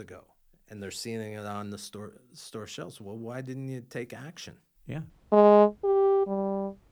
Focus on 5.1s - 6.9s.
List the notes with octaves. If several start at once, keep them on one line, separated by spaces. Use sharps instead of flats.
G#3
G4
G3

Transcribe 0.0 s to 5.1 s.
ago." And they're seeing it on the store store shelves. Well, why didn't you take action? Yeah.